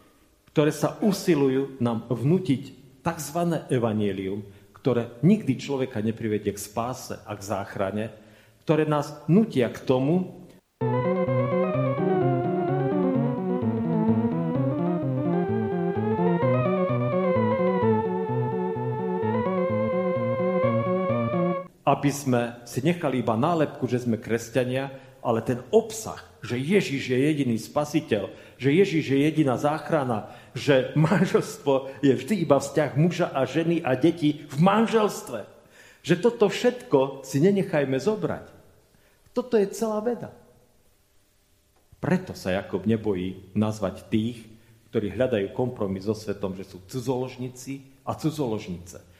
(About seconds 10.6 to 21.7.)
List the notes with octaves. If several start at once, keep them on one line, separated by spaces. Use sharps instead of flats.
B2 A4
B4
F#3 C5
C5
B2 C5
C#5
F#3 C5
D#5
C3 D5
C#5
D#3 F#3 G4
F#4
C3 F4
D#3 F#3
C#3 F#4
G4
F#3 D4
C4
C#3 A#3
B3
F#3
B3
A2 A#3
A#3
E3
A3
A2 A#3
E3 B3
C3 C#4
D4
F3
D#4
C3
D4
F3
G4
A2
F3
A2 G#4
A4
F3
A#4
B2 C5
D#5
F#3 D5
C#5
B2 D5
D5
F#3 C#5
C5
A2 B4
C5
F#3
B4
A2 A4
F#3
B2
F#3
B2
F#3
A2 A#4
B4
F#3 C#5
C5
A2
F#3
A#2
F#3
A#2 C#5
F#3
A#2 D5
F3 C#5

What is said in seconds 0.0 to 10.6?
ktoré sa usilujú nám vnútiť tzv. evanielium, ktoré nikdy človeka neprivedie k spáse a k záchrane, ktoré nás nutia k tomu,